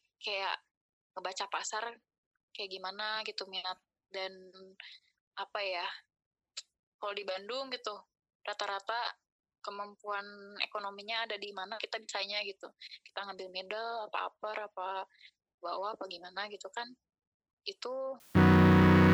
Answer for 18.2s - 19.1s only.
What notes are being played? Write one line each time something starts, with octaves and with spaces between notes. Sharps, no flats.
F#2 D#3 F#3 B3